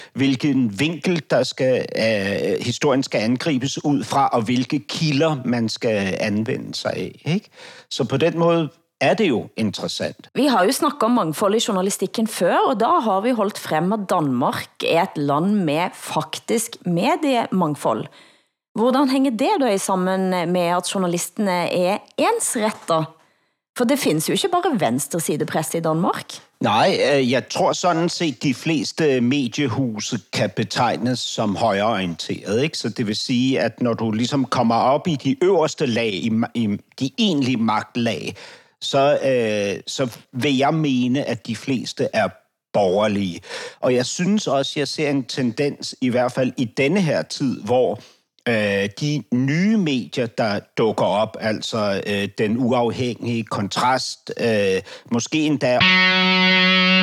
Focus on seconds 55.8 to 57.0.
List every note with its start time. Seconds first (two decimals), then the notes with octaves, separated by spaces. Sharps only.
55.81 F#3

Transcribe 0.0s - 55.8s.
hvilken vinkel, der skal, øh, historien skal angribes ud fra, og hvilke kilder man skal anvende sig af. Ikke? Så på den måde er det jo interessant. Vi har jo snakket om mangfold i journalistikken før, og da har vi holdt frem, at Danmark er et land med faktisk mediemangfold. Hvordan hænger det da sammen med, at journalisterne er ensrettet for det findes jo ikke bare venstresidepresse i Danmark. Nej, øh, jeg tror sådan set, de fleste mediehuse kan betegnes som højreorienteret. Ikke? Så det vil sige, at når du ligesom kommer op i de øverste lag, i, i de egentlige magtlag, så, øh, så vil jeg mene, at de fleste er borgerlige. Og jeg synes også, jeg ser en tendens, i hvert fald i denne her tid, hvor øh, de nye medier, der dukker op, altså øh, den uafhængige kontrast, øh, måske endda